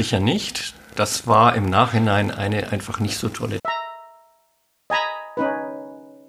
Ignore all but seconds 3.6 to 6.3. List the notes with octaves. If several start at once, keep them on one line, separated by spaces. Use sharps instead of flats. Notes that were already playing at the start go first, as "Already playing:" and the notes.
E5 A#5
D#5 G#5 A#5 B5
C#4 D#4 B4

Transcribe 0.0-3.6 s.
sicher nicht. Das war im Nachhinein eine einfach nicht so tolle